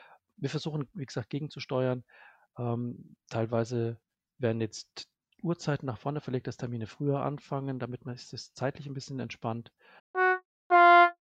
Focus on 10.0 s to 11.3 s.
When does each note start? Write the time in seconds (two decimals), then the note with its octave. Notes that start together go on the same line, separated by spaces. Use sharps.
10.16 F#4
10.71 F4